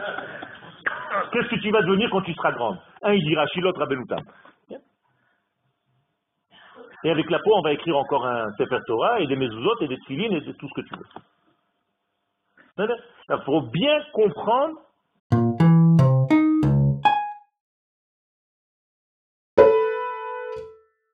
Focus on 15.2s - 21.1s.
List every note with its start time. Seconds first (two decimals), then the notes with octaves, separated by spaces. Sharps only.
15.32 A#2
15.60 E3
15.99 C3
16.30 D#4
16.63 C#2
17.05 G#5
19.58 A4 B4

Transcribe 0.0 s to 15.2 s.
Qu'est-ce que tu vas devenir quand tu seras grande? Un il dit Rachid, l'autre Rabbenoutam. Et avec la peau, on va écrire encore un Sefer Torah et des mezuzot et des tfilines et de tout ce que tu veux. Il faut bien comprendre,